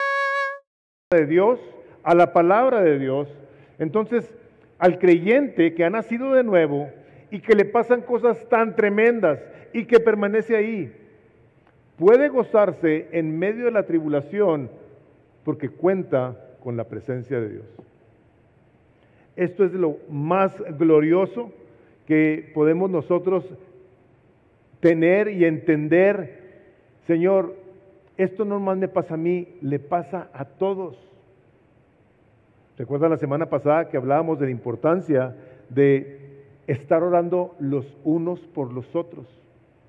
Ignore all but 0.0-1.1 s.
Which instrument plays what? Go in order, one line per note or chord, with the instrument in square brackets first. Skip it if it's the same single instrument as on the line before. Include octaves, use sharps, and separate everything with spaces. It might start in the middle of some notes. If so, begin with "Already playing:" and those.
Already playing: [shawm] C#5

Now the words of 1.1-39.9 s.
de Dios, a la palabra de Dios. Entonces, al creyente que ha nacido de nuevo y que le pasan cosas tan tremendas y que permanece ahí, puede gozarse en medio de la tribulación porque cuenta con la presencia de Dios. Esto es lo más glorioso que podemos nosotros tener y entender, Señor, esto no más me pasa a mí, le pasa a todos. Recuerda la semana pasada que hablábamos de la importancia de estar orando los unos por los otros,